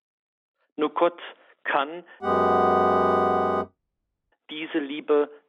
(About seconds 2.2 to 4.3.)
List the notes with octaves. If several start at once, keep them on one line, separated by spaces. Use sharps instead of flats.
F#2 G#3 B3 G4 F#5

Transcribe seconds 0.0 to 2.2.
Nur Gott kann